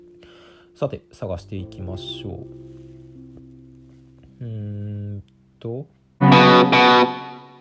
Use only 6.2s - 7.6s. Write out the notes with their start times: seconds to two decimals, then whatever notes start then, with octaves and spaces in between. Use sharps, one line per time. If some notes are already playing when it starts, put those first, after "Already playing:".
Already playing: C#3 F#3 B3
6.32 B2
6.73 B2